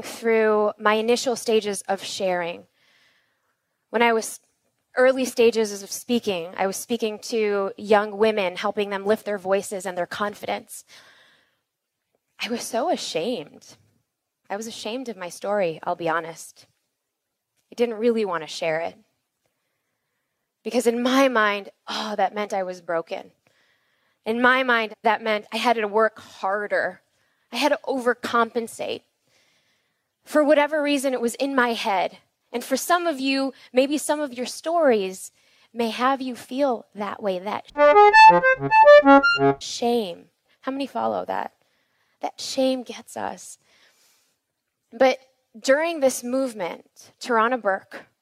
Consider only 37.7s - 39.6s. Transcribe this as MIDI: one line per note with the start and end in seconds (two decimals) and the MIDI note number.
37.78 37.92 62
37.94 38.09 68
38.13 38.29 81
38.29 38.38 53
38.43 38.53 72
38.58 38.67 49
38.71 38.82 81
38.86 38.98 74
39.05 39.17 61
39.23 39.37 89
39.37 39.50 49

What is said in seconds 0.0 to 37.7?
through my initial stages of sharing, when I was early stages of speaking, I was speaking to young women, helping them lift their voices and their confidence. I was so ashamed. I was ashamed of my story, I'll be honest. I didn't really want to share it. Because in my mind, oh, that meant I was broken. In my mind, that meant I had to work harder. I had to overcompensate. For whatever reason, it was in my head. And for some of you, maybe some of your stories may have you feel that way, that